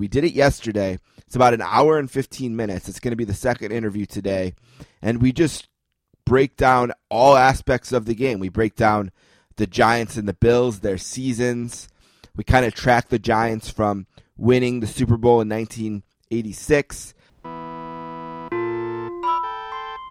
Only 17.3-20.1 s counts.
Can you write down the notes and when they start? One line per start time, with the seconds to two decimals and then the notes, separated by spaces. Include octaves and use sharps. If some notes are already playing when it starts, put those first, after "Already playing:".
17.44 E3 B3
18.52 A#2 F4 A4
19.23 D5 B5 E6 F6
19.43 A4 G5
19.72 C6